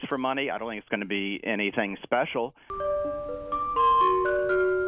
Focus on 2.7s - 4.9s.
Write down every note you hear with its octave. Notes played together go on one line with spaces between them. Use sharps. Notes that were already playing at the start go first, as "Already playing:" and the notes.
Already playing: G4 D6
D5
D4
B4
D4 D6
A#4 C6
F#4 C#6
D5 F#6
F#4 F6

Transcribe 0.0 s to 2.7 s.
for money? I don't think it's going to be anything special,